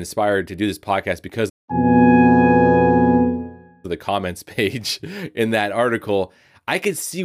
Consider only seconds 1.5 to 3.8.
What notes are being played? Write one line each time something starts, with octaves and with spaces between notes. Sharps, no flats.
F2 B2 B3 G#5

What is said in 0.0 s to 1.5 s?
inspired to do this podcast because